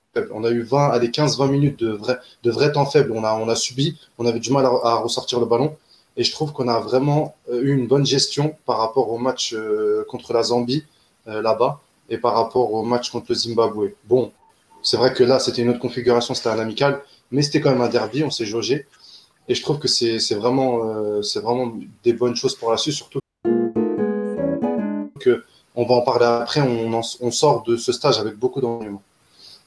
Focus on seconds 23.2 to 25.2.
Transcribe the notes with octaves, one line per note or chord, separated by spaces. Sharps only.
B2 G#3 A#3 F4
A3 D#4 F4 F#4 A#4
G#3 B3
E2 G3 C#4
B3 G#4 D5 G#5
G#3 D4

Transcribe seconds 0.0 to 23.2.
on a eu 20, allez, 15-20 minutes de vrai, de vrai temps faible. On a, on a subi, on avait du mal à, ressortir le ballon. Et je trouve qu'on a vraiment euh, eu une bonne gestion par rapport au match euh, contre la Zambie euh, là-bas et par rapport au match contre le Zimbabwe. Bon, c'est vrai que là, c'était une autre configuration, c'était un amical, mais c'était quand même un derby, on s'est jaugé. Et je trouve que c'est vraiment, euh, vraiment des bonnes choses pour la suite, surtout